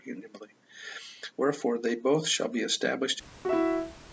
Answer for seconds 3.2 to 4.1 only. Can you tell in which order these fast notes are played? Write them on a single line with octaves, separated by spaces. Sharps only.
F#4 E5 E4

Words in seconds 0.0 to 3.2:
Hugh Nibley. Wherefore they both shall be established